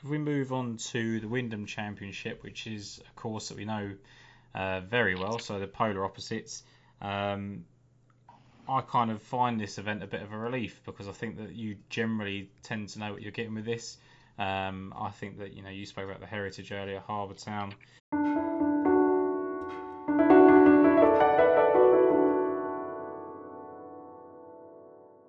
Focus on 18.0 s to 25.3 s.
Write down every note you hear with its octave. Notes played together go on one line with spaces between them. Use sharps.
D4
E4
D4
D4 F#4
D4
E4
D4 F#4
D4
D4
E4
E5
A4 D5
D5 F#5
B4 E5
A4 D5
F#4 B4
E4 A4
D4 F#4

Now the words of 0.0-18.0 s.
If we move on to the Wyndham Championship, which is a course that we know uh, very well, so the polar opposites. Um, I kind of find this event a bit of a relief because I think that you generally tend to know what you're getting with this. Um, I think that you know you spoke about the heritage earlier, Harbour Town